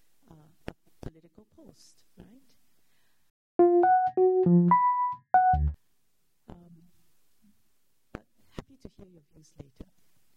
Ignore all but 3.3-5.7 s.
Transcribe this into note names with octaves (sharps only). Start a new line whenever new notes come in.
F4
F#5
F#4
F3
B5
F#5
D2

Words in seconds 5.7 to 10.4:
Um, but happy to hear your views later